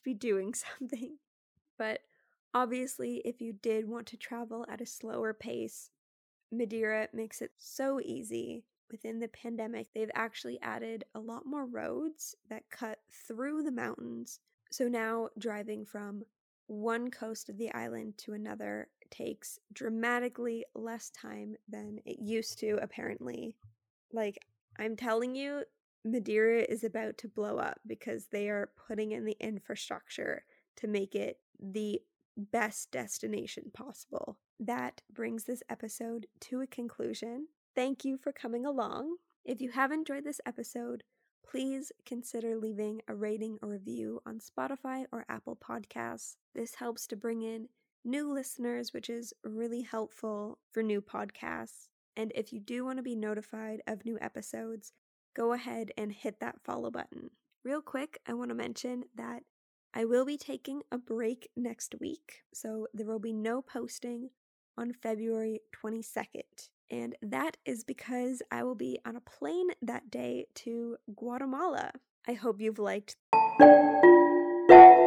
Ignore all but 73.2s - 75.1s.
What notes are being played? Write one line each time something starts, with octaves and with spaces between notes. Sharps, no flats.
A5
D4 D5 G5
F4
F4 B4 E5 F#5 A5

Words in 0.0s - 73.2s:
be doing something. But obviously, if you did want to travel at a slower pace, Madeira makes it so easy within the pandemic, they've actually added a lot more roads that cut through the mountains. So now driving from one coast of the island to another takes dramatically less time than it used to, apparently. Like, I'm telling you, Madeira is about to blow up because they are putting in the infrastructure to make it the best destination possible. That brings this episode to a conclusion. Thank you for coming along. If you have enjoyed this episode, please consider leaving a rating or review on Spotify or Apple Podcasts. This helps to bring in new listeners, which is really helpful for new podcasts. And if you do want to be notified of new episodes, go ahead and hit that follow button. Real quick, I want to mention that I will be taking a break next week, so there will be no posting on February 22nd. And that is because I will be on a plane that day to Guatemala. I hope you've liked